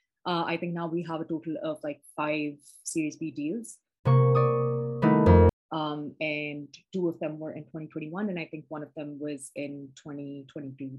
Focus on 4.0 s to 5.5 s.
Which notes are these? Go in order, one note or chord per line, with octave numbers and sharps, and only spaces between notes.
C3 A#3 C#6
D5 C#6 D#6
D#3 G3 A3 B3 D#4 E4
F2 A#4 F6